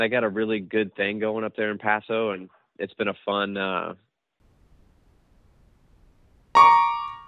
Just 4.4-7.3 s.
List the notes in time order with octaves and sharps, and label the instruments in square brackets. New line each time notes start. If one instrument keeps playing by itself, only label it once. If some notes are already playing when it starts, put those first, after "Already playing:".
[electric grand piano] A#5 C#6 D6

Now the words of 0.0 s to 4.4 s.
They got a really good thing going up there in Paso and it's been a fun, uh,